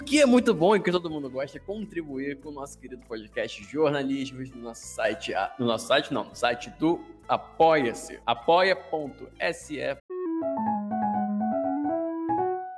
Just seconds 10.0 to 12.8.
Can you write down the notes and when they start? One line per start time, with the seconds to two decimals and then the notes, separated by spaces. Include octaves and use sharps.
10.10 F#4
10.26 E4
10.41 C#4 E5
10.57 A3 A5
10.66 G#5
10.75 G#3
10.91 A3 F#5
11.02 G#3 G#5
11.14 G#3 F#5
11.28 G#3
11.40 A3 F#5
11.51 C#4 E5
11.64 C#4 F#5
11.77 D4
11.84 F#5
11.89 E4 E5
12.29 G#5
12.38 F#4 F#5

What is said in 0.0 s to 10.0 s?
que é muito bom e que todo mundo gosta é contribuir com o nosso querido podcast Jornalismos no nosso site, no nosso site não, no site do Apoia-se, apoia.se